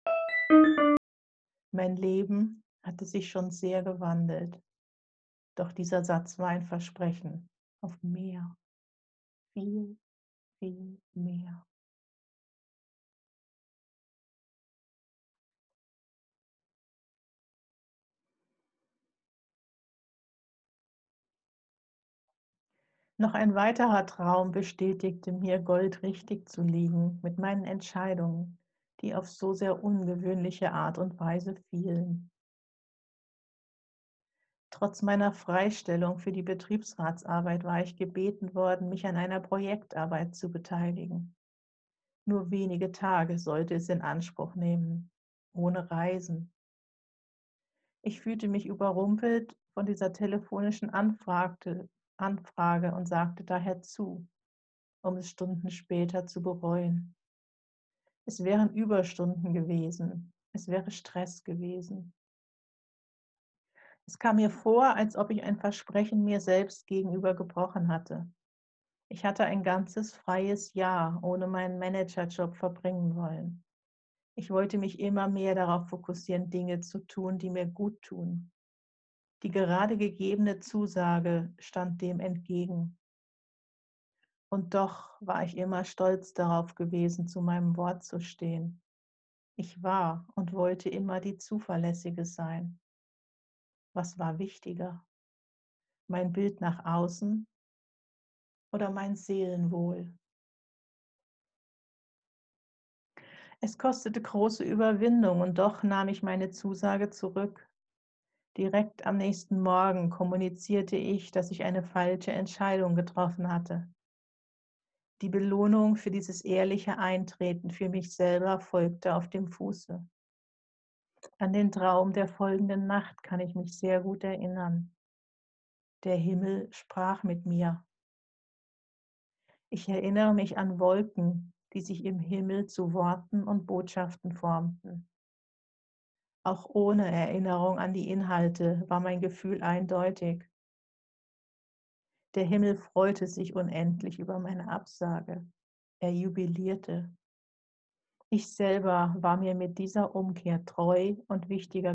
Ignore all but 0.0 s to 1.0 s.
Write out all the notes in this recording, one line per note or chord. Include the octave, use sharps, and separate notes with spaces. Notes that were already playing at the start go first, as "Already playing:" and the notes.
E5
B6
D#4
A6
D4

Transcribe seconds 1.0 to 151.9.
Mein Leben hatte sich schon sehr gewandelt, doch dieser Satz war ein Versprechen auf mehr, viel, viel mehr. Noch ein weiterer Traum bestätigte mir, goldrichtig zu liegen mit meinen Entscheidungen, die auf so sehr ungewöhnliche Art und Weise fielen. Trotz meiner Freistellung für die Betriebsratsarbeit war ich gebeten worden, mich an einer Projektarbeit zu beteiligen. Nur wenige Tage sollte es in Anspruch nehmen, ohne Reisen. Ich fühlte mich überrumpelt von dieser telefonischen Anfrage, Anfrage und sagte daher zu, um es Stunden später zu bereuen. Es wären Überstunden gewesen, es wäre Stress gewesen. Es kam mir vor, als ob ich ein Versprechen mir selbst gegenüber gebrochen hatte. Ich hatte ein ganzes freies Jahr ohne meinen Managerjob verbringen wollen. Ich wollte mich immer mehr darauf fokussieren, Dinge zu tun, die mir gut tun. Die gerade gegebene Zusage stand dem entgegen. Und doch war ich immer stolz darauf gewesen, zu meinem Wort zu stehen. Ich war und wollte immer die Zuverlässige sein. Was war wichtiger? Mein Bild nach außen oder mein Seelenwohl? Es kostete große Überwindung und doch nahm ich meine Zusage zurück. Direkt am nächsten Morgen kommunizierte ich, dass ich eine falsche Entscheidung getroffen hatte. Die Belohnung für dieses ehrliche Eintreten für mich selber folgte auf dem Fuße. An den Traum der folgenden Nacht kann ich mich sehr gut erinnern. Der Himmel sprach mit mir. Ich erinnere mich an Wolken, die sich im Himmel zu Worten und Botschaften formten. Auch ohne Erinnerung an die Inhalte war mein Gefühl eindeutig. Der Himmel freute sich unendlich über meine Absage. Er jubilierte. Ich selber war mir mit dieser Umkehr treu und wichtiger